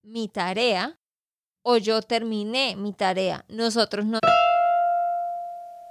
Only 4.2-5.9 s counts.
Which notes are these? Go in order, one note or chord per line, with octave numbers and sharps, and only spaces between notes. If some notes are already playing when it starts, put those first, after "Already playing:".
E5 F5